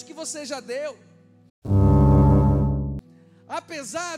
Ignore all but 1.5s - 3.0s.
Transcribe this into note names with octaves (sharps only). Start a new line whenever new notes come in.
C#2 G2